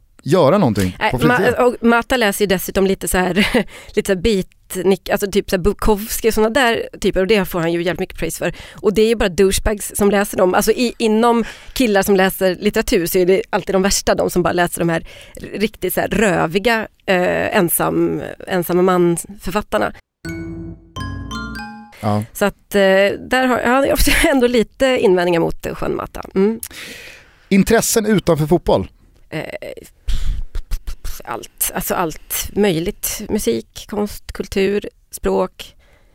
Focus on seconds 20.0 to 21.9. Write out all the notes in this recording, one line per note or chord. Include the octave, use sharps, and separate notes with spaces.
G#1 F2 E3 E4 F#6 C#7
A#1 F#2 C#3 A#3 C6 G#6
A3 C6 D6 F6
G#5 G6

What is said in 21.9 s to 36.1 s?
Ja. Så att eh, där har jag ändå lite invändningar mot Juan Mata. Mm. Intressen utanför fotboll? Eh, allt, alltså allt möjligt. Musik, konst, kultur, språk,